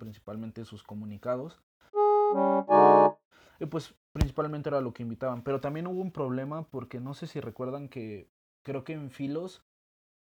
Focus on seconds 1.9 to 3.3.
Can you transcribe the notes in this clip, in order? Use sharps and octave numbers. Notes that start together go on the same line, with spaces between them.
G#4
G3 C#4
D3 G#3 D#4 F#4 D5 G#5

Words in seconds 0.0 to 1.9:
principalmente sus comunicados.